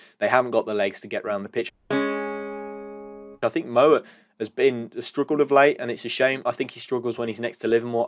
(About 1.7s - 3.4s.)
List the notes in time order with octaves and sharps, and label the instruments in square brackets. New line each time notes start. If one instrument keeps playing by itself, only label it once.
[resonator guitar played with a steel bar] G#3 C#4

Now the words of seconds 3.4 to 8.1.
I think Mowatt has been struggled of late, and it's a shame. I think he struggles when he's next to Livermore.